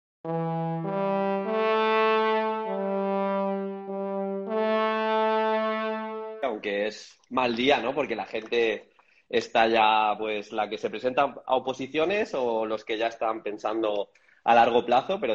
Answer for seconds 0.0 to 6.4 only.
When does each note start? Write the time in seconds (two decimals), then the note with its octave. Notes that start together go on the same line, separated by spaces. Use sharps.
0.25 E3
0.85 G3
1.46 A3
2.67 G3
3.88 G3
4.48 A3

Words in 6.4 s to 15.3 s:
aunque es mal día, ¿no? Porque la gente está ya, pues, la que se presenta a oposiciones o los que ya están pensando a largo plazo. Pero